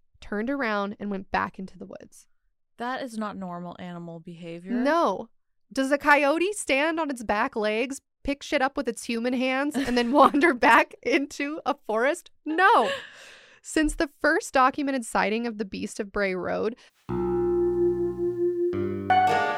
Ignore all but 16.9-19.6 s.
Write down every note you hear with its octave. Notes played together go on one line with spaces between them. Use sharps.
B1 F4
G2
F#5
G#3 A#3 D4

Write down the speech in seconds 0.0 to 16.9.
turned around, and went back into the woods. That is not normal animal behavior. No. Does a coyote stand on its back legs, pick shit up with its human hands, and then wander back into a forest? No. Since the first documented sighting of the Beast of Bray Road,